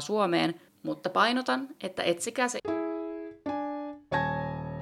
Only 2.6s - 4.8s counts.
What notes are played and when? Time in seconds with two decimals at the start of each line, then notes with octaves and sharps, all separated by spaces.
2.65 E4 G#4
3.46 D4 G#5
4.11 D#1 C#5 G#5 A5 G#6 A#6